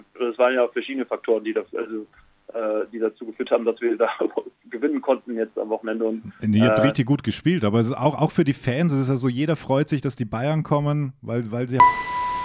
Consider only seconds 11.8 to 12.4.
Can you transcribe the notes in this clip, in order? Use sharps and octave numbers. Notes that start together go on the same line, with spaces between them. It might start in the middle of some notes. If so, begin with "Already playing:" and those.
Already playing: B5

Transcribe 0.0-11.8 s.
das waren ja verschiedene Faktoren, die, das, also, die dazu geführt haben, dass wir da gewinnen konnten jetzt am Wochenende. Und, Nee, ihr habt äh, richtig gut gespielt, aber es ist auch, auch für die Fans, es ist ja so, jeder freut sich, dass die Bayern kommen, weil, weil sie